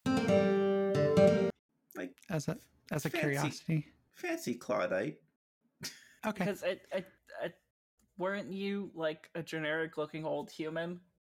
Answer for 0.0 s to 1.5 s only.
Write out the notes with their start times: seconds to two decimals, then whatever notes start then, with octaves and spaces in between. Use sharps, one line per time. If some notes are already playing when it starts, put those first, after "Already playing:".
0.06 C4
0.17 A#3
0.28 G3
0.95 D3
1.17 G3
1.27 A#3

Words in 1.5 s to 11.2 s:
Like as a as a Fancy. curiosity? fancy Clawdite. Okay. because it, it, it, weren't you like a generic looking old human